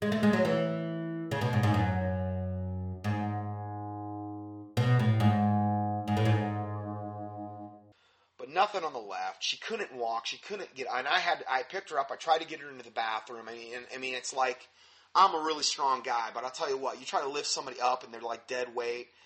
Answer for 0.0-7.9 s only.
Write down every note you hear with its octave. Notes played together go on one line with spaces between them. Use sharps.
G#3
A3
G#3
F#3
E3
C#3
B2
G#2
G#2
F#2
G#2
B2
A2
G#2
G#2
A2
G#2